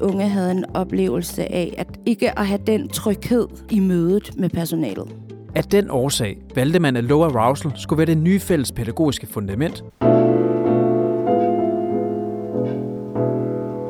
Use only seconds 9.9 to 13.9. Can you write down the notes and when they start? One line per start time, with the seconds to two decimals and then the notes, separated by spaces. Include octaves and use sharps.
10.01 B2 A3 D4 E4 F4 E5
10.64 B2 A3 D4 F4
11.26 A2 G#3 B3 F4 F5
11.58 E4 E5
11.90 A2 G#3 B3
12.53 B2 G#3 B3 D4
13.15 B2 G#3 B3 D4 E4 E5